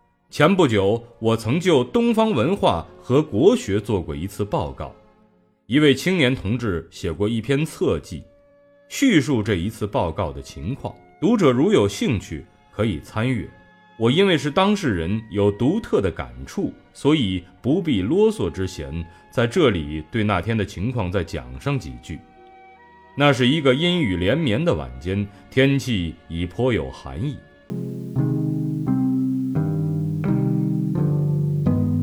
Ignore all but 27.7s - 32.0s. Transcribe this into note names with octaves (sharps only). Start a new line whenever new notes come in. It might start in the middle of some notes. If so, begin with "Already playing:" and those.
Already playing: C3 F3 G#3
C3 D#3 G#3
C3 G3 C4
G2 D#3 G3
C3 D#3 G3
G2 D3 F3
G2 D#3 G#3 B3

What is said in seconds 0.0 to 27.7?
前不久，我曾就东方文化和国学做过一次报告，一位青年同志写过一篇侧记，叙述这一次报告的情况。读者如有兴趣，可以参阅。我因为是当事人，有独特的感触，所以不必啰嗦之嫌，在这里对那天的情况再讲上几句。那是一个阴雨连绵的晚间，天气已颇有寒意。